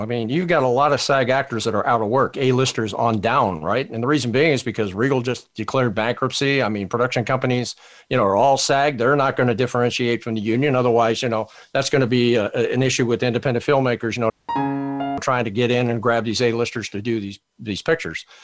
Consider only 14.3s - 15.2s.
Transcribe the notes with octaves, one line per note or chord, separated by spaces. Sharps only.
A#5
C#3 G#5
F5